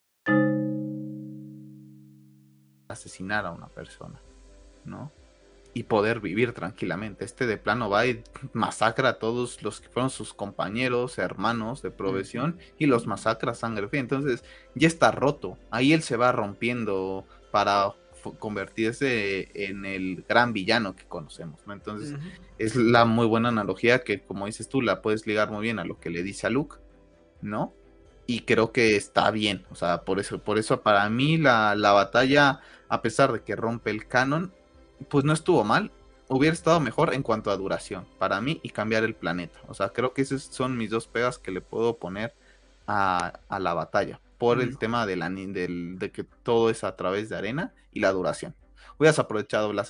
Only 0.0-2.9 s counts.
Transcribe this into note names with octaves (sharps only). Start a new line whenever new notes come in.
C#3 G#3 D#4 C5 A6